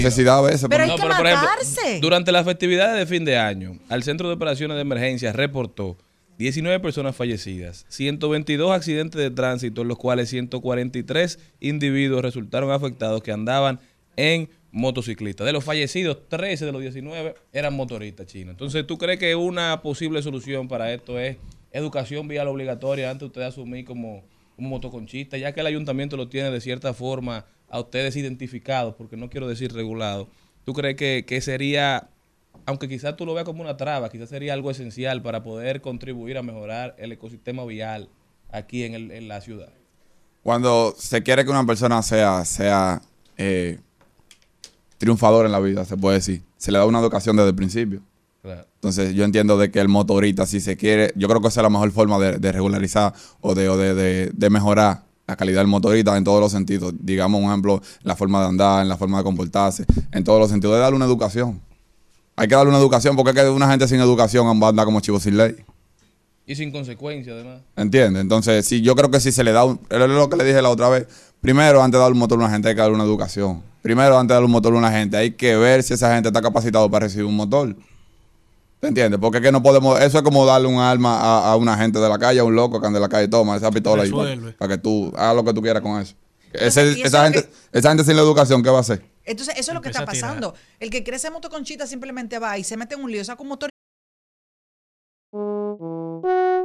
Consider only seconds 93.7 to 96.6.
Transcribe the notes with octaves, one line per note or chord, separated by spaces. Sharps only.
G#3
E3
F#4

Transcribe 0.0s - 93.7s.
necesidad a veces. Pero que por ejemplo, durante las festividades de fin de año, al Centro de Operaciones de Emergencia reportó 19 personas fallecidas, 122 accidentes de tránsito, en los cuales 143 individuos resultaron afectados que andaban en motocicleta. De los fallecidos, 13 de los 19 eran motoristas chinos. Entonces, ¿tú crees que una posible solución para esto es educación vía la obligatoria antes de usted asumir como, como motoconchista, ya que el ayuntamiento lo tiene de cierta forma a ustedes identificados, porque no quiero decir regulados? ¿Tú crees que, que sería, aunque quizás tú lo veas como una traba, quizás sería algo esencial para poder contribuir a mejorar el ecosistema vial aquí en, el- en la ciudad? Cuando se quiere que una persona sea, sea eh, triunfador en la vida, se puede decir, se le da una educación desde el principio. Claro. Entonces yo entiendo de que el motorista, si se quiere, yo creo que esa es la mejor forma de, de regularizar o, de, o de, de- de mejorar la calidad del motorista en todos los sentidos. Digamos, un ejemplo, en la forma de andar, en la forma de comportarse, en todos los sentidos, de darle una educación. Hay que darle una educación porque es que una gente sin educación anda como chivo sin ley. Y sin consecuencia, además. ¿Entiendes? Entonces, sí, yo creo que si se le da un. Es lo que le dije la otra vez. Primero, antes de darle un motor a una gente, hay que darle una educación. Primero, antes de darle un motor a una gente, hay que ver si esa gente está capacitado para recibir un motor. ¿Te entiendes? Porque es que no podemos. Eso es como darle un arma a, a una gente de la calle, a un loco que anda en la calle, toma esa pistola y para, Resuelve. para que tú hagas lo que tú quieras con eso. Ese- ¿y esa, gente, esa gente sin la educación, ¿qué va a hacer? Entonces, eso es lo que está pasando. El que crece motoconchita simplemente va y se mete en un lío, saca un motor